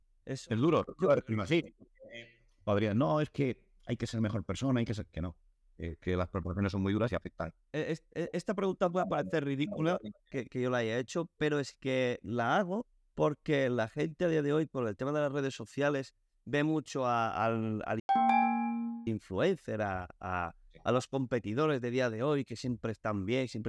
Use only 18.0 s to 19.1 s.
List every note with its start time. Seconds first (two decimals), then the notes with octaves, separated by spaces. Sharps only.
18.09 G5
18.15 A#3
18.29 G#5
18.42 A#3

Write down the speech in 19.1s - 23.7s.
influencer, a, a- a los competidores de día de hoy, que siempre están bien, siempre